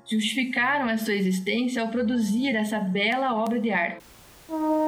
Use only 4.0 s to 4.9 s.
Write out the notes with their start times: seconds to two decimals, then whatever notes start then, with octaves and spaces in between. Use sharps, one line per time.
4.51 D#4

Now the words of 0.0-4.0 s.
Justificaram a sua existência ao produzir essa bela obra de arte.